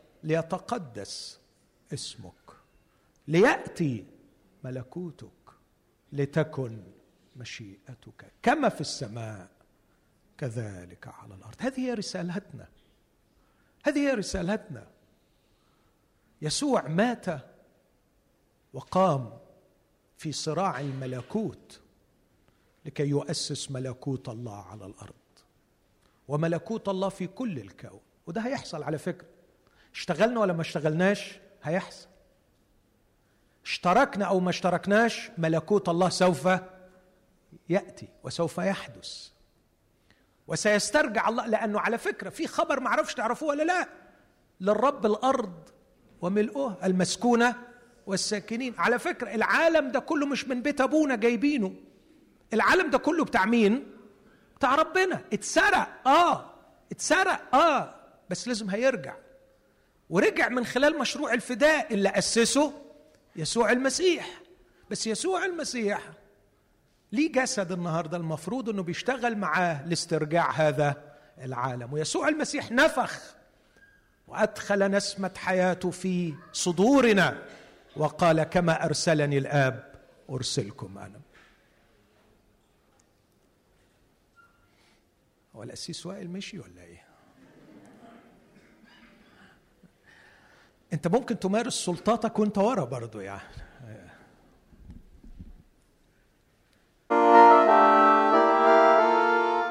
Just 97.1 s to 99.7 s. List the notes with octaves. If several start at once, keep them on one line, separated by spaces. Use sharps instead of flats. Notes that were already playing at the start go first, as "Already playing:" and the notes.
Already playing: A#3 D4 F4
A#4
E5
A3 D4 G4 E5
A#3 E4 G4 D5
E5
F5
A#3 F4 A4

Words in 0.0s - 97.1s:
ليتقدس اسمك. ليأتي ملكوتك لتكن مشيئتك. كما في السماء كذلك على الأرض. هذه هي رسالتنا. هذه هي رسالتنا. يسوع مات وقام في صراع الملكوت لكي يؤسس ملكوت الله على الأرض. وملكوت الله في كل الكون. وده هيحصل على فكرة. اشتغلنا ولا ما اشتغلناش؟ هيحصل. اشتركنا أو ما اشتركناش ملكوت الله سوف يأتي وسوف يحدث. وسيسترجع الله لأنه على فكرة في خبر ما أعرفش تعرفوه ولا لا. للرب الأرض وملؤها المسكونة والساكنين. على فكرة العالم ده كله مش من بيت أبونا جايبينه. العالم ده كله بتاع مين؟ بتاع ربنا. اتسرق. آه. اتسرق. آه. بس لازم هيرجع. ورجع من خلال مشروع الفداء اللي أسسه يسوع المسيح. بس يسوع المسيح ليه جسد النهارده المفروض إنه بيشتغل معاه لاسترجاع هذا العالم؟ ويسوع المسيح نفخ وأدخل نسمة حياته في صدورنا وقال كما أرسلني الآب أرسلكم أنا. هو الأسيس وائل مشي ولا إيه؟ انت ممكن تمارس سلطاتك وانت ورا برضو يعني.